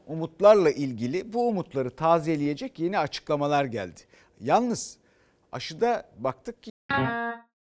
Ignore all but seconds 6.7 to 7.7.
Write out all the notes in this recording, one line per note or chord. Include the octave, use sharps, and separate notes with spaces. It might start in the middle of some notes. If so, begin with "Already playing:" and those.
C#4
C3
A#3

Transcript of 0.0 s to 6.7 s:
umutlarla ilgili bu umutları tazeleyecek yeni açıklamalar geldi. Yalnız aşıda baktık ki